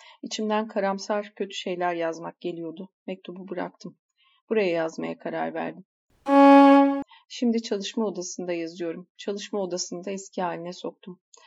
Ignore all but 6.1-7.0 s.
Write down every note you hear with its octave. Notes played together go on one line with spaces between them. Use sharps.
C#4